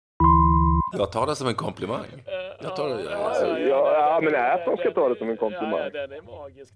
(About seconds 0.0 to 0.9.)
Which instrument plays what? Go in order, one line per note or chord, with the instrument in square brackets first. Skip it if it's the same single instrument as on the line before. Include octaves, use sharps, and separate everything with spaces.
[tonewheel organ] D2 E3 [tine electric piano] B5 C6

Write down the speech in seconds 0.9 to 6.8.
Jag tar det som en komplimang. Jag tar det, alltså. ja, ja, ja, men Äton ska ta det som en komplimang. Ja, den är magisk.